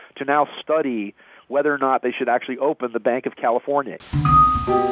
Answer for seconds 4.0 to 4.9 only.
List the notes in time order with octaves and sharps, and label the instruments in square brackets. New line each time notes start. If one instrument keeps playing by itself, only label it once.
[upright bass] D3
[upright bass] B1 C4 [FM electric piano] D#6
[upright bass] C4
[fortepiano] B2 G4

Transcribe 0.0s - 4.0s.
to now study whether or not they should actually open the Bank of California.